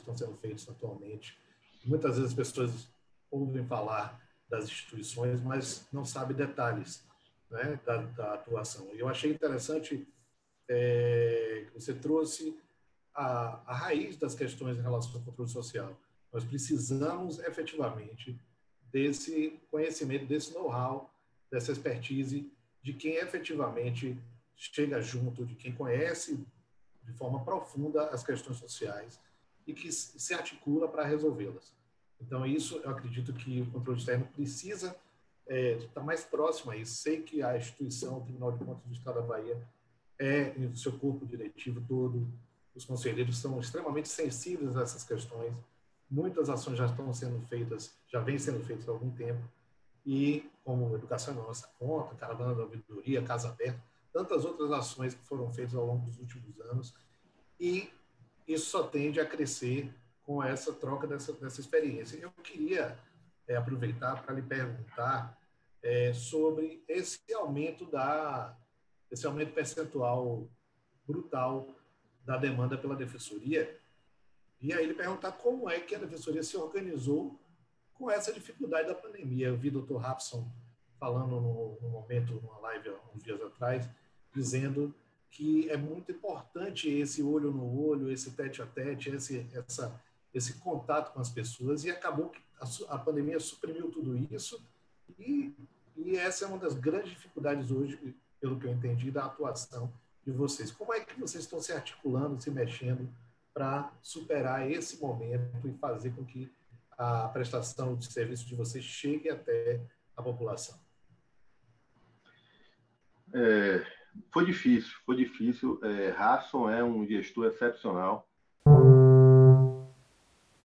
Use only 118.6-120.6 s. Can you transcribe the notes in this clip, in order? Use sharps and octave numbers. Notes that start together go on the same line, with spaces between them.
D3
C3